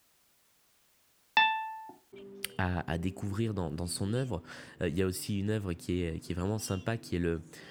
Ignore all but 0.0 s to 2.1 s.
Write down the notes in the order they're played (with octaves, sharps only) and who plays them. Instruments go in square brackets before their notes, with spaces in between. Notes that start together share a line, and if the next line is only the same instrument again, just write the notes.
[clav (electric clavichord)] A5